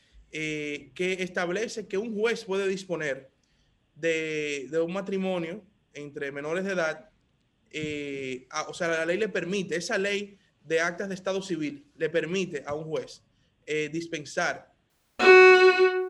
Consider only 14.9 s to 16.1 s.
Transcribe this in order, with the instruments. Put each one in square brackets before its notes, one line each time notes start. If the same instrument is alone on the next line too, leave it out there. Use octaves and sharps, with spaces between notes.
[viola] F#4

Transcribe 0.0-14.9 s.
que establece que un juez puede disponer de, de un matrimonio entre menores de edad eh, o sea, la ley le permite, esa ley de actas de Estado civil le permite a un juez eh, dispensar